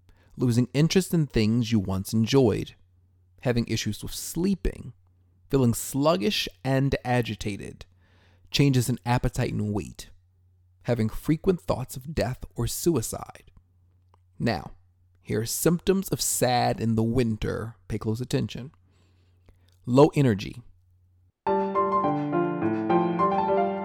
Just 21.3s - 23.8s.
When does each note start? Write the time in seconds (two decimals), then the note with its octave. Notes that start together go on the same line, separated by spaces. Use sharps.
21.47 G3 A5
21.74 G3 C6
21.92 C6
22.04 D3 G5
22.32 F3 F4
22.62 A2
22.89 F3 G5
23.19 G3 C6
23.31 G5
23.38 A5
23.48 G3
23.57 F5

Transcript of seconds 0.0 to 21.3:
losing interest in things you once enjoyed, having issues with sleeping feeling sluggish and agitated, changes in appetite and weight, having frequent thoughts of death or suicide. Now, here are symptoms of SAD in the winter. Pay close attention. Low energy,